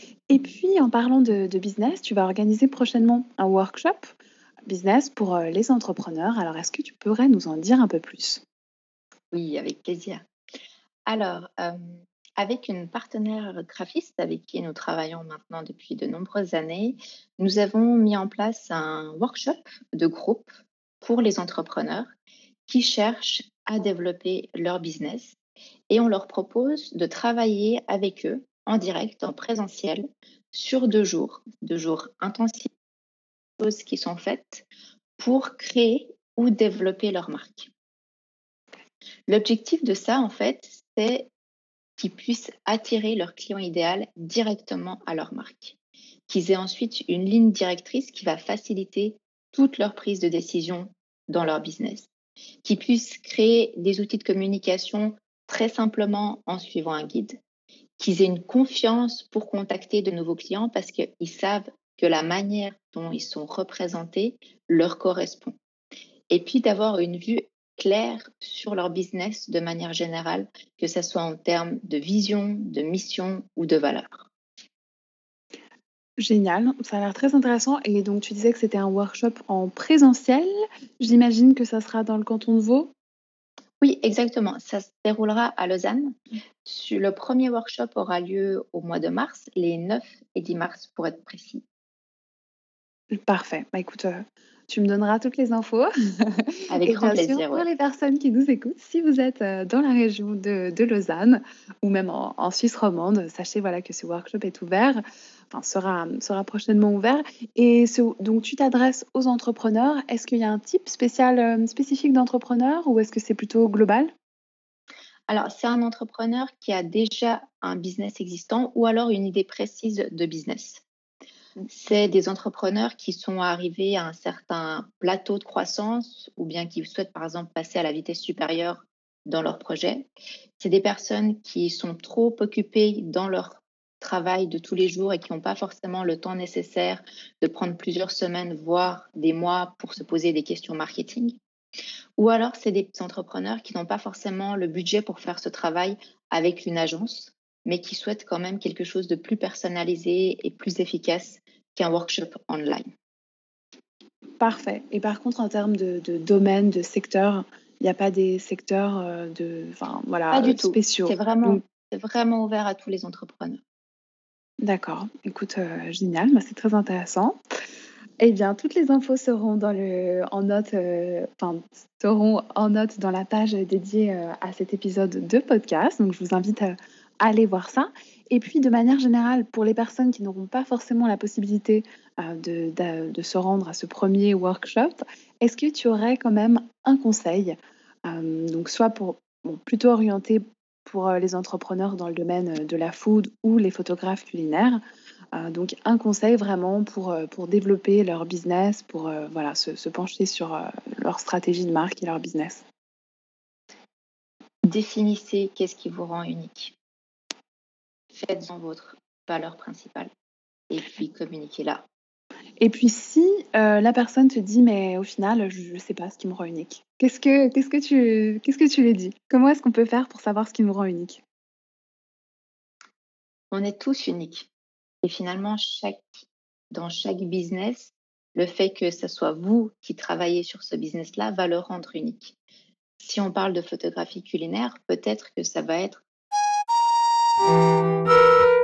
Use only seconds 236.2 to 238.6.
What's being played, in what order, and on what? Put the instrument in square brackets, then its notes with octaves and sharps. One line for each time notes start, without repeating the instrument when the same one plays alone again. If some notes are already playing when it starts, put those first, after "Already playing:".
[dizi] G#5
A#5
[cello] E3 G4
[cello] A#4 B4 [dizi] E6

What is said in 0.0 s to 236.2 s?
Et puis, en parlant de, business, tu vas organiser prochainement un workshop business pour les entrepreneurs. Alors, est-ce que tu pourrais nous en dire un peu plus? Oui, avec plaisir. Alors, avec une partenaire graphiste avec qui nous travaillons maintenant depuis de nombreuses années, nous avons mis en place un workshop de groupe pour les entrepreneurs qui cherchent à développer leur business et on leur propose de travailler avec eux en direct, en présentiel, sur deux jours, deux jours intensifs, choses qui sont faites pour créer ou développer leur marque. L'objectif de ça, en fait, c'est qui puissent attirer leur client idéal directement à leur marque. Qu'ils aient ensuite une ligne directrice qui va faciliter toute leur prise de décision dans leur business. Qu'ils puissent créer des outils de communication très simplement en suivant un guide. Qu'ils aient une confiance pour contacter de nouveaux clients parce qu'ils savent que la manière dont ils sont représentés leur correspond. Et puis d'avoir une vue clair sur leur business de manière générale, que ce soit en termes de vision, de mission ou de valeur. Génial, ça a l'air très intéressant. Et donc, tu disais que c'était un workshop en présentiel. J'imagine que ça sera dans le canton de Vaud? Oui, exactement. Ça se déroulera à Lausanne. Le premier workshop aura lieu au mois de mars, les 9 et 10 mars pour être précis. Parfait. Bah, écoute, euh, tu me donneras toutes les infos. Avec grand plaisir. Pour les personnes qui nous écoutent, si vous êtes euh, dans la région de, Lausanne ou même en, Suisse romande, sachez voilà, que ce workshop est ouvert, enfin, sera, sera prochainement ouvert. Et donc, tu t'adresses aux entrepreneurs. Est-ce qu'il y a un type spécial, euh, spécifique d'entrepreneur ou est-ce que c'est plutôt global? Alors, c'est un entrepreneur qui a déjà un business existant ou alors une idée précise de business. C'est des entrepreneurs qui sont arrivés à un certain plateau de croissance ou bien qui souhaitent par exemple passer à la vitesse supérieure dans leur projet. C'est des personnes qui sont trop occupées dans leur travail de tous les jours et qui n'ont pas forcément le temps nécessaire de prendre plusieurs semaines, voire des mois pour se poser des questions marketing. Ou alors, c'est des entrepreneurs qui n'ont pas forcément le budget pour faire ce travail avec une agence, mais qui souhaitent quand même quelque chose de plus personnalisé et plus efficace qu'un workshop online. Parfait. Et par contre, en termes de, domaine, de secteur, il n'y a pas des secteurs euh, de, enfin, voilà, pas du spéciaux. C'est vraiment, vraiment ouvert à tous les entrepreneurs. D'accord. Écoute, euh, génial. C'est très intéressant. Eh bien, toutes les infos seront dans le, en note, euh, enfin, seront en note dans la page dédiée euh, à cet épisode de podcast. Donc, je vous invite à, aller voir ça. Et puis, de manière générale, pour les personnes qui n'auront pas forcément la possibilité euh, de, se rendre à ce premier workshop, est-ce que tu aurais quand même un conseil Donc, soit plutôt orienté pour les entrepreneurs dans le domaine de la food ou les photographes culinaires, euh, donc un conseil vraiment pour, euh, développer leur business, pour euh, voilà, se, pencher sur leur stratégie de marque et leur business? Définissez qu'est-ce qui vous rend unique. Faites-en votre valeur principale et puis communiquez-la. Et puis si la personne te dit mais au final je ne sais pas ce qui me rend unique, qu'est-ce que, qu'est-ce que, tu, qu'est-ce que tu lui dis? Comment est-ce qu'on peut faire pour savoir ce qui nous rend unique? On est tous uniques. Et finalement, chaque, dans chaque business, le fait que ce soit vous qui travaillez sur ce business-là va le rendre unique. Si on parle de photographie culinaire, peut-être que ça va être,